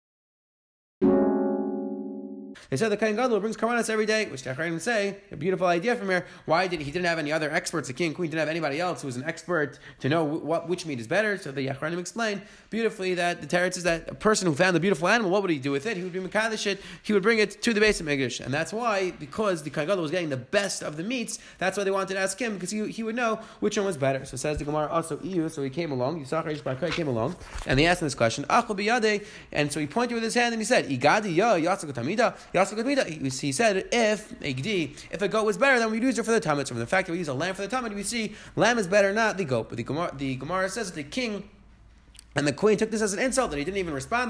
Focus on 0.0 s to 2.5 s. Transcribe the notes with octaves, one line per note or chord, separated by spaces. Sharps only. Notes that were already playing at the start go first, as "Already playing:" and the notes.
G#3 A3 C4 C#4 F#4 G4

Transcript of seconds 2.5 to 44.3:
They said the kain brings kamanas every day, which the Chachamim say a beautiful idea from here. Why did he didn't have any other experts? The king and queen didn't have anybody else who was an expert to know what which meat is better. So the Chachamim explained beautifully that the teretz is that a person who found the beautiful animal, what would he do with it? He would be Mekadesh it, he would bring it to the base of Megiddo. And that's why, because the Kagadol was getting the best of the meats, that's why they wanted to ask him, because he, he would know which one was better. So says the Gemara oh, also, EU, so he came along, Yisachar Ishbarkai came along, and they asked him this question, and so he pointed with his hand and he said, Igadi ya Yasakotamida, Yasakotamida. He said, if Igdi, if a goat was better, then we'd use it for the Talmud. So from the fact that we use a lamb for the Talmud, we see lamb is better, not the goat. But the Gemara, the Gemara says that the king and the queen took this as an insult, that he didn't even respond.